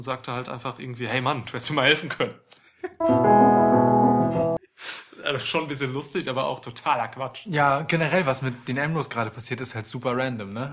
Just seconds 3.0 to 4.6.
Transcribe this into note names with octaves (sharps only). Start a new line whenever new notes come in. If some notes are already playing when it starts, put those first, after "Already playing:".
Already playing: E4
B2
G#3
B3
E4
B2
G#3
B3
E3
E3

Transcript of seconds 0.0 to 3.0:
sagte halt einfach irgendwie, hey Mann, du hättest mir mal helfen können.